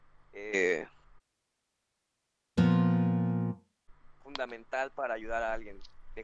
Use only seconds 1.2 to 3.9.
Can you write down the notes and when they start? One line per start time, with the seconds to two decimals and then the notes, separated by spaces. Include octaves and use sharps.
2.57 A#2 F3 B3